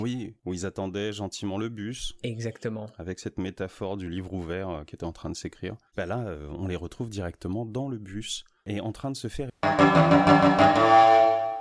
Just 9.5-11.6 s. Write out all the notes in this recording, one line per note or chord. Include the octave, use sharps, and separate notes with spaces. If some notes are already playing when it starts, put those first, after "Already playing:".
G2
F#2
E2
F#2
F#2
F#2
G2
A2